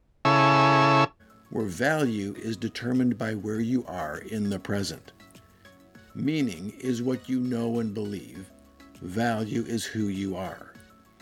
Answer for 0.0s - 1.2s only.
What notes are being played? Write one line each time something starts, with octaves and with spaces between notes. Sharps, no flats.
C#3 E4 A4 C#5 G#5 E6